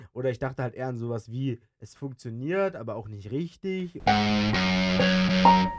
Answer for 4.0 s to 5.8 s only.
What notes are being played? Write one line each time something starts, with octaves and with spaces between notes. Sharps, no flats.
G#2 F#5
F#2 F#4
F#2 C#5
F#2
A#5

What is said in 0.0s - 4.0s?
Oder ich dachte halt eher an sowas wie, es funktioniert, aber auch nicht richtig.